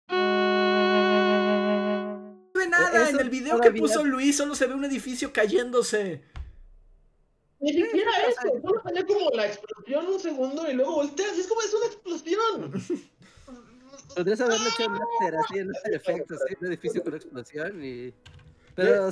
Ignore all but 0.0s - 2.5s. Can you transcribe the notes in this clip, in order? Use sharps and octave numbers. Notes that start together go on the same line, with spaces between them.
G#3 F#4